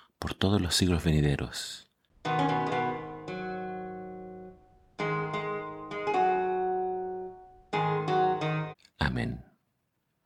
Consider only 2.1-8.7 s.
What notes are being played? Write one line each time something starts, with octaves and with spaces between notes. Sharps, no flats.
G#2 B2 D#3 B3
C#4
B2 B3
G#3
B2 B3
F#3
G#2 D#3 G#3
G#3
G#3
G#4
F#3 F#4
G#2 D#3 G#3 G#4
F#3 F#4
D#3 D#4